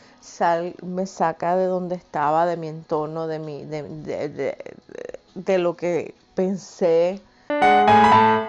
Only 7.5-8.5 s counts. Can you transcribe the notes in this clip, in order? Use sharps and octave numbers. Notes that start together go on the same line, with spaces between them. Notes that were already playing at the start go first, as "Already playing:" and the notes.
Already playing: D4
G#3 F#5
A2 G#5
B5
A2 A5